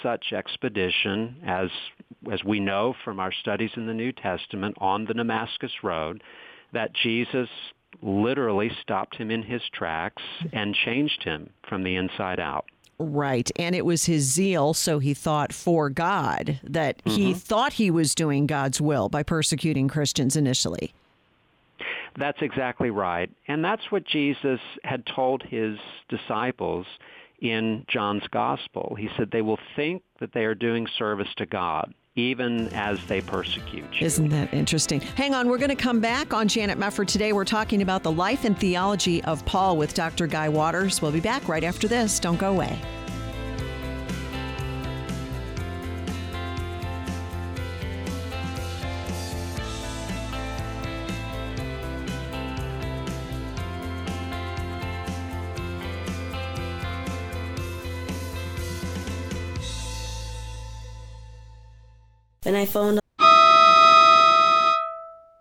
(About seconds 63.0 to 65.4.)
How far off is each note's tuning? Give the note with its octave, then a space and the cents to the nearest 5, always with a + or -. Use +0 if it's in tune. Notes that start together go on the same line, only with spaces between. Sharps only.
E5 +0 D#6 +5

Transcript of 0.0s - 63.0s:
such expedition, as, as we know from our studies in the New Testament, on the Damascus Road, that Jesus literally stopped him in his tracks and changed him from the inside out. Right. And it was his zeal, so he thought, for God, that mm-hmm. he thought he was doing God's will by persecuting Christians initially. That's exactly right. And that's what Jesus had told his disciples in John's gospel. He said they will think that they are doing service to God even as they persecute you. Isn't that interesting? Hang on, we're going to come back on Janet Mefford today. We're talking about the life and theology of Paul with Dr. Guy Waters. We'll be back right after this. Don't go away. When I found